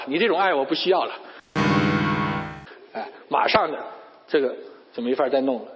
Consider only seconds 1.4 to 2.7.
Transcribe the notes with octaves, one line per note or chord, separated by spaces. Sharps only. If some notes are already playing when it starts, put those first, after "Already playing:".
C#2 G2 D#3